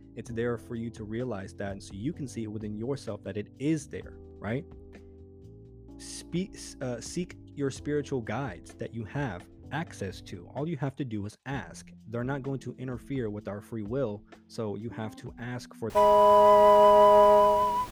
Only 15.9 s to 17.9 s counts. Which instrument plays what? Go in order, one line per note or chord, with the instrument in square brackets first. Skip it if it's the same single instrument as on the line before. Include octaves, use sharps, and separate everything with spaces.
[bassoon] G#3 [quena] B5